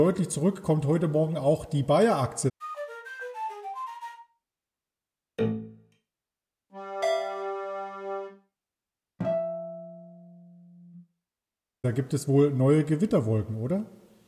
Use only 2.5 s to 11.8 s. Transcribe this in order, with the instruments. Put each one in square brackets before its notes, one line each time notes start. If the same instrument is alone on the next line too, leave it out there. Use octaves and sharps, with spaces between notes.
[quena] D#6
D5
A#4
G6
B4
A5
G#4
G5
C6
A#5
A#5
[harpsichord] A1
[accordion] G3
[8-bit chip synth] E5 F5
[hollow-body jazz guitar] F3 E5